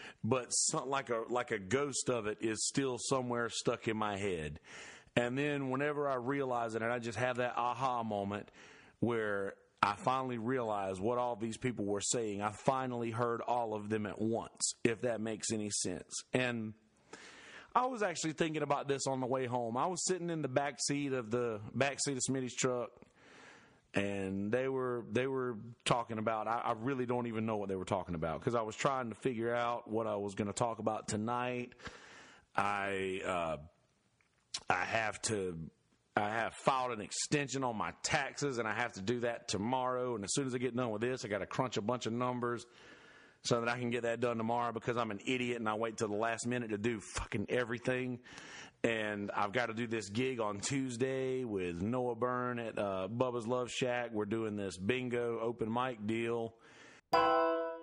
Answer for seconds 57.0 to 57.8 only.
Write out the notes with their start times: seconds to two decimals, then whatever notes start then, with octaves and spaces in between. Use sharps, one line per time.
57.13 E4 B4 G5 C6